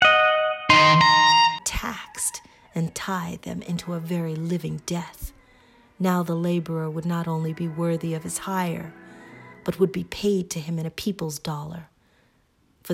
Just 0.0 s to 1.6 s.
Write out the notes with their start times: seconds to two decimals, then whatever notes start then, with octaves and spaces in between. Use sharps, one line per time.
0.02 D#5 F#5
0.70 D#3 D#4 C6
1.01 A#5